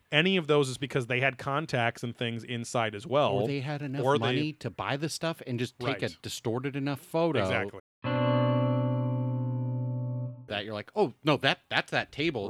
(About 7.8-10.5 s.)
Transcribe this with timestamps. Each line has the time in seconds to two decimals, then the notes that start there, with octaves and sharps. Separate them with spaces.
8.04 B2 C4 D4